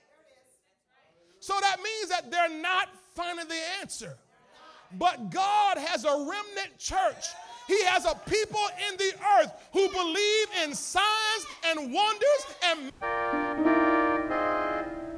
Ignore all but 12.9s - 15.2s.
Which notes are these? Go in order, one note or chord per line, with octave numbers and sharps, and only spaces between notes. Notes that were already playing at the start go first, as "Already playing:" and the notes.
F4 A#4 D5 G5
D4
D#4
E4 F4 A#4 D5 G5
C4 F4 G#4 C5 D#5